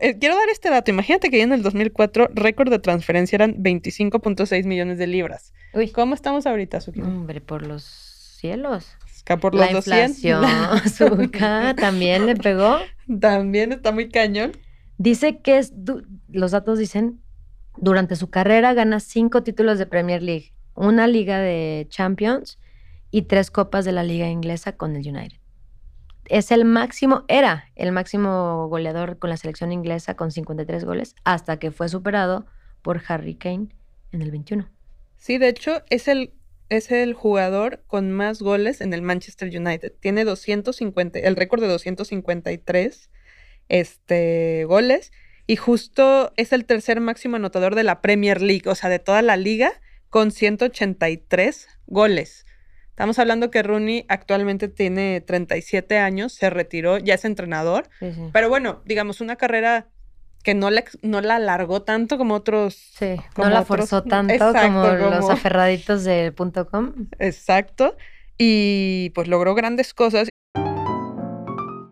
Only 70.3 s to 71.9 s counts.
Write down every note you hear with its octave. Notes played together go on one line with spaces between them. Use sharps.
G2 D#3 G3 G5
G#5
A5
B2 F#3 A3 C4 D#4 B5
A#2 F3 A3 C#4
C3 F3 A3 C#6
D6
D#6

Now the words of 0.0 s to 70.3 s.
eh, quiero dar este dato. Imagínate que ya en el 2004 récord de transferencia eran 25.6 millones de libras. Uy, ¿Cómo estamos ahorita, Suki? hombre, por los cielos. Acá por La los 200. inflación, Zucca, también le pegó. También está muy cañón. Dice que es, los datos dicen, durante su carrera gana cinco títulos de Premier League, una liga de Champions y tres copas de la liga inglesa con el United. Es el máximo, era el máximo goleador con la selección inglesa con 53 goles, hasta que fue superado por Harry Kane en el 21. Sí, de hecho, es el, es el jugador con más goles en el Manchester United. Tiene 250, el récord de 253 este, goles. Y justo es el tercer máximo anotador de la Premier League, o sea, de toda la liga, con 183 goles. Estamos hablando que Rooney actualmente tiene 37 años, se retiró, ya es entrenador. Sí, sí. Pero bueno, digamos, una carrera que no la, no la alargó tanto como otros. Sí, no la otros- forzó tanto Exacto, como, los aferraditos punto .com. Exacto. Y pues logró grandes cosas